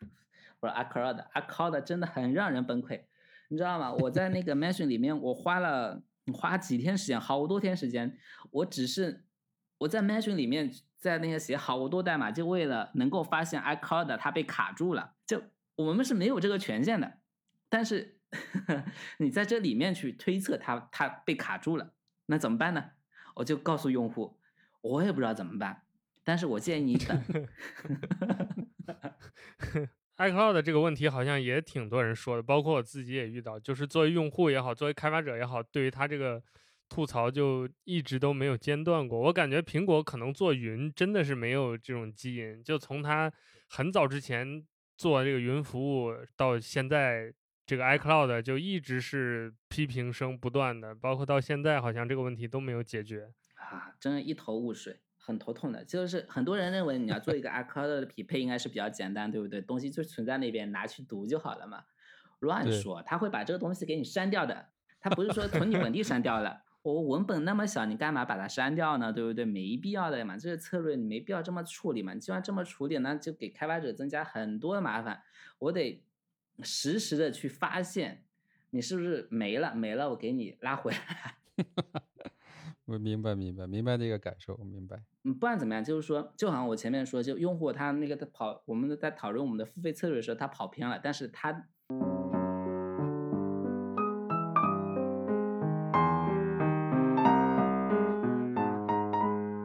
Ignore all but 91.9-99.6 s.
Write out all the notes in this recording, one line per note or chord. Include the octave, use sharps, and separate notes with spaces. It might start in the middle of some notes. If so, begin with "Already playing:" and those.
Already playing: C3
F#2
F#2
F#3
D3
G2
B3
G#3 D#6
E3 E6
D6
G2 D#6
C4
G#3
D#3
E2 C6
G3
D#3
C3
A5
C2 A#5
C2
G#3
B2
G#2 A5
G#2 A#5
A#5
G#3 B5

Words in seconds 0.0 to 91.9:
不是 iCloud，iCloud 真的很让人崩溃，你知道吗？我在那个 Mention 里面，我花了。花几天时间，好多天时间，我只是 我在 Mention 里面在那些写好多代码，就为了能够发现 iCloud 它被卡住了。就我们是没有这个权限的，但是你在这里面去推测它它被卡住了，那怎么办呢？我就告诉用户，我也不知道怎么办，但是我建议你等。iCloud 这个问题好像也挺多人说的，包括我自己也遇到。就是作为用户也好，作为开发者也好，对于他这个吐槽就一直都没有间断过。我感觉苹果可能做云真的是没有这种基因，就从他很早之前做这个云服务到现在，这个 iCloud 就一直是批评声不断的，包括到现在好像这个问题都没有解决啊，真一头雾水。很头痛的，就是很多人认为你要做一个 iCloud 的匹配应该是比较简单，对不对？东西就存在那边，拿去读就好了嘛。乱说，他会把这个东西给你删掉的。他不是说从你本地删掉了， 我文本那么小，你干嘛把它删掉呢？对不对？没必要的嘛，这个策略你没必要这么处理嘛。你既然这么处理，那就给开发者增加很多的麻烦。我得实时的去发现你是不是没了，没了我给你拉回来。我明白，明白，明白那个感受，我明白。嗯，不管怎么样，就是说，就好像我前面说，就用户他那个他跑，我们在讨论我们的付费策略的时候，他跑偏了，但是他